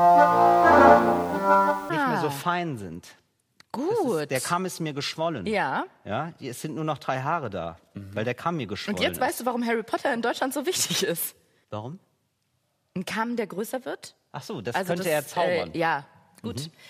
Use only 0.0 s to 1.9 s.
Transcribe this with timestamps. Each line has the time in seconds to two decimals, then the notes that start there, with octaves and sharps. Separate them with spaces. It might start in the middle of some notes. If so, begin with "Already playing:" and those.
Already playing: F3
0.17 D4
0.28 A#2
0.62 F2 E4
0.70 D4
0.77 C#4
0.85 D4
0.96 F2
1.31 G3 D4
1.49 D4
1.65 D4